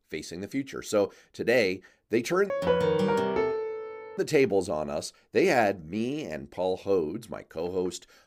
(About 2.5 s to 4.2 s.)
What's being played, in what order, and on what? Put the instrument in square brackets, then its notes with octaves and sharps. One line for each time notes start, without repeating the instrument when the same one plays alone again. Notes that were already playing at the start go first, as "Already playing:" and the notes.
Already playing: [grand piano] C#5
[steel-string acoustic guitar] F2 [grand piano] B4
[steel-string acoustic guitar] D#3
G3
[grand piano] A#4
[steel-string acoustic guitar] C3
[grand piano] A4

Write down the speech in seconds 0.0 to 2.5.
Facing the Future. So today, they turned